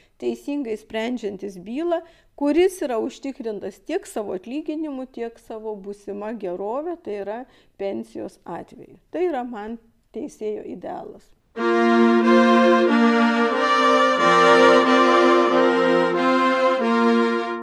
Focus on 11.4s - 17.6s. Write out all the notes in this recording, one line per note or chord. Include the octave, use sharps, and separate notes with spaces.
A#3 F4 A#4
A#3 F4 C5
A#3 D4 A#4 D5
C4 A#4 D5
F3 C4 A#4 D5
C4 F4 A#4 D5
F3 C4 A#4
C4 F4 C5
A#3 F4 A#4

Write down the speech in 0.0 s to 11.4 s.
teisingai sprendžiantis bylą, kuris yra užtikrintas tiek savo atlyginimu, tiek savo būsima gerovė, tai yra pensijos atveju. Tai yra man teisėjo idealas.